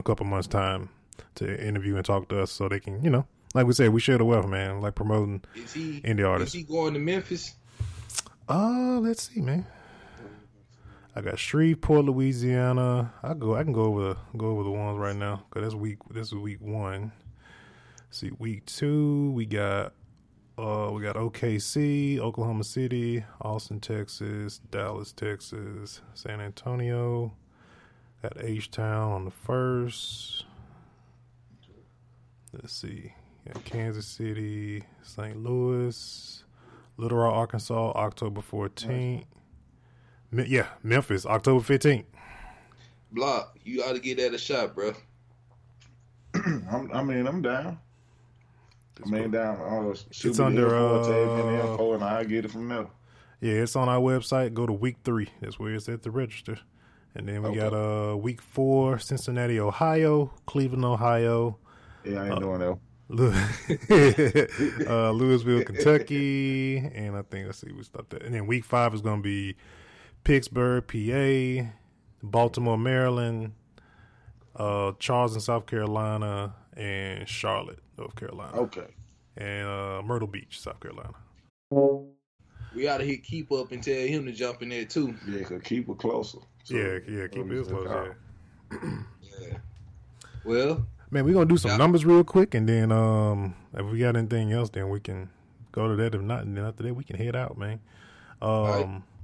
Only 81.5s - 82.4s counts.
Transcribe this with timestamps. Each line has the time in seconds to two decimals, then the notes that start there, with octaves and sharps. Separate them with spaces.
81.71 C#3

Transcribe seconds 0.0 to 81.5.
a couple months' time to interview and talk to us, so they can, you know, like we said, we share the wealth, man. Like promoting Is he indie artists. Is he going to Memphis? Uh, let's see, man. I got Shreveport, Louisiana. I go. I can go over the go over the ones right now because that's week. This is week one. See, week two we got. Uh, we got OKC, Oklahoma City, Austin, Texas, Dallas, Texas, San Antonio. Got H Town on the first. Let's see. Got Kansas City, St. Louis, Little Rock, Arkansas, October 14th. Me- yeah, Memphis, October 15th. Blocc, you ought to get that a shot, bro. I'm, I mean, I'm down. I mean, down. Uh, shoot It's me the under, info, tag me the uh, info, and I get it from there. Yeah, it's on our website. Go to week three. That's where it's at the register. And then we Okay. got uh week four, Cincinnati, Ohio, Cleveland, Ohio, Yeah, I ain't doing that. Lou- uh, Louisville, Kentucky, and I think let's see, we stopped that. And then week five is going to be Pittsburgh, PA, Baltimore, Maryland, uh, Charleston, South Carolina, and Charlotte, North Carolina, Okay. and uh, Myrtle Beach, South Carolina.